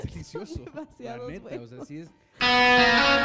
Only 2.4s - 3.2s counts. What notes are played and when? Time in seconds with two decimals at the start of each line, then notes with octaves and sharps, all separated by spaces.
2.42 B3
2.78 A#3
2.97 C#4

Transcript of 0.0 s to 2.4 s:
es delicioso. la neta, o sea, sí es.